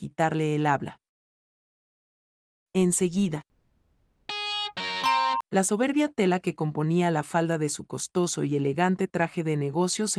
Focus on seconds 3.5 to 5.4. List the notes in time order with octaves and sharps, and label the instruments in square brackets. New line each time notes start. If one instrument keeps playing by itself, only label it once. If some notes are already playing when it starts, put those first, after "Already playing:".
[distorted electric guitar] G#4
F#3 A#4
[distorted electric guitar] C4 [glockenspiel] A#5 C6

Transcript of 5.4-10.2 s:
la soberbia tela que componía la falda de su costoso y elegante traje de negocios